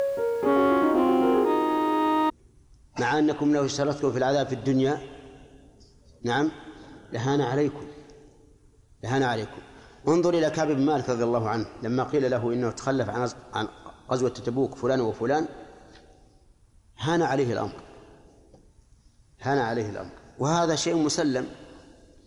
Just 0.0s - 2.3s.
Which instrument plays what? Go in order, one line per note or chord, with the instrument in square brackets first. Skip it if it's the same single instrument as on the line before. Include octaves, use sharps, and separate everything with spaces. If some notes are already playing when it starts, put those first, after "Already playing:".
Already playing: [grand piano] C#5
A#4
[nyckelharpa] C#4 [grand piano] G#4
[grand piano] F#4
F4
D#4
[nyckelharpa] C4 [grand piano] F4
[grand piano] F#4
A#4
G#4
[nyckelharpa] D#4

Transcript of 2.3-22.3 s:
مع أنكم لو اشتركتم في العذاب في الدنيا نعم لهان عليكم لهان عليكم. انظر إلى كعب بن مالك رضي الله عنه لما قيل له إنه تخلف عن عن غزوة تبوك فلان وفلان هان عليه الأمر هان عليه الأمر. وهذا شيء مسلم.